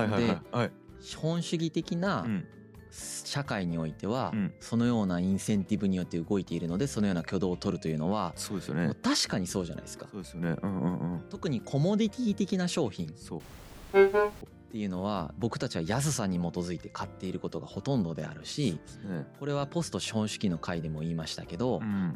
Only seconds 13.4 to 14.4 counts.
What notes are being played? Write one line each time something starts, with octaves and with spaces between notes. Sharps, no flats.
G3
G#3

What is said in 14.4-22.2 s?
ていうのは僕たちは安さに基づいて買っていることがほとんどであるしね。これはポスト資本主義の回でも言いましたけど、うん。